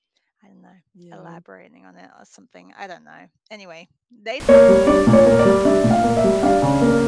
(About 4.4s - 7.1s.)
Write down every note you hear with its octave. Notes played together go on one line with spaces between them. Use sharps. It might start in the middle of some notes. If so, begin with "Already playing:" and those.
A#3 C#5
G3
D4 D5
A#2
C#5
A#3
D5
G3
D4 E5
A#2
F5
A#3
E5
G3
D4 F5
C#3
A#3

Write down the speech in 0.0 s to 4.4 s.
I don't know, yeah. elaborating on it or something. I don't know. Anyway, they